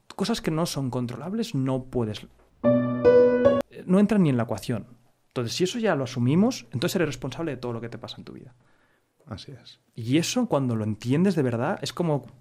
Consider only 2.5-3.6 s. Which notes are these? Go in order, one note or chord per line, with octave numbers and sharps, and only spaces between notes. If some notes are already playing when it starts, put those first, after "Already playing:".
B2 D5
B4
C#5